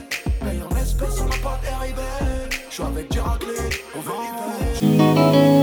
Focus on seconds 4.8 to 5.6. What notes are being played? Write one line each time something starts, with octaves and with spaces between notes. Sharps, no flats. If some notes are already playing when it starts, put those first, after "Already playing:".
Already playing: G#2 D#3 G#3 B3
D#4 F#4
C#4 E4
C#4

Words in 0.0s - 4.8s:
Paye en espèces, on n'a pas de RIB. Je suis avec Diraclé